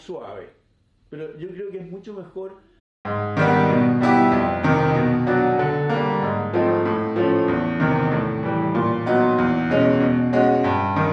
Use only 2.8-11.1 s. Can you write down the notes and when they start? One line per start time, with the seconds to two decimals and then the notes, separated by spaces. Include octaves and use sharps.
3.05 G#2
3.37 D#3 G3 B3
3.69 B2
4.01 G3 B3 E4 G4
4.32 F2
4.63 C3 D#3
4.95 B2
5.26 F#3 B3 D4 F#4
5.59 D3
5.89 G3 A#3
6.22 G#2
6.53 F3 A3 C4 D#4
6.85 A2
7.16 F3 A3 C#4
7.48 E2
7.80 C3 D#3
8.12 A2
8.43 E3 G3
8.75 A#2
9.06 F#3 B3 D#4
9.38 E2
9.70 B2 G#3 C#4
10.00 B2
10.33 G#3 C#4 F#4
10.64 G2
10.96 D#3